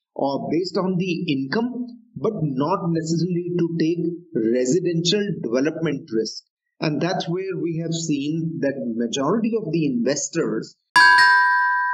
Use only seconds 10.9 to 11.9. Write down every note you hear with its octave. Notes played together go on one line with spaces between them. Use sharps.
B5 G6 G#6
G6 A#6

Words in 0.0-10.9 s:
or based on the income, but not necessarily to take residential development risk. And that's where we have seen that majority of the investors